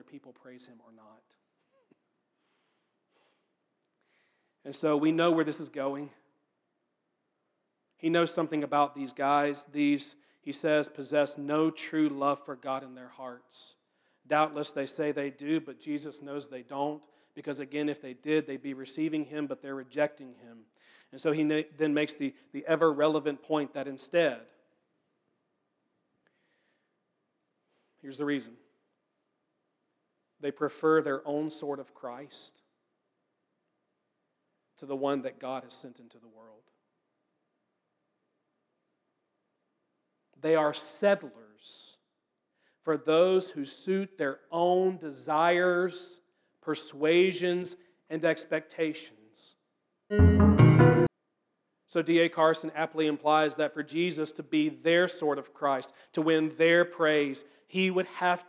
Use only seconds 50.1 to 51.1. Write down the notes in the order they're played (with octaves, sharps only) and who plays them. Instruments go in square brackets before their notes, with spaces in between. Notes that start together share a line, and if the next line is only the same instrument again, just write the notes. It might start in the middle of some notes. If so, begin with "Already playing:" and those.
Already playing: [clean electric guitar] G#3
[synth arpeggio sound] F2
D3 G#3
[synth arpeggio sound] B2 [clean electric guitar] D#3
[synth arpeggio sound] B3 F4 B4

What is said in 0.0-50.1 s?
people praise him or not. And so we know where this is going. He knows something about these guys. These, he says, possess no true love for God in their hearts. Doubtless they say they do, but Jesus knows they don't, because again, if they did, they'd be receiving him, but they're rejecting him. And so he then makes the, the ever relevant point that instead, here's the reason they prefer their own sort of Christ to the one that God has sent into the world. They are settlers for those who suit their own desires, persuasions, and expectations.